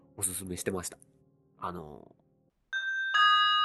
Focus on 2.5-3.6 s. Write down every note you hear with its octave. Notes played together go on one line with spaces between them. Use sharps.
G6
D#6 G#6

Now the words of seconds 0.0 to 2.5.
おすすめしてました。あの、